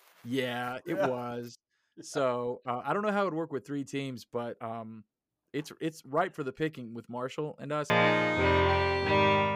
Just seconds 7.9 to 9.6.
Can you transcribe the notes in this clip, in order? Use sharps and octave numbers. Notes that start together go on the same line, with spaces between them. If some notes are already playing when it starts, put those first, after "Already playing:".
Already playing: A#2 F3 G#3
D#4
F2 C3 G3
G4
G#2 D#3 G3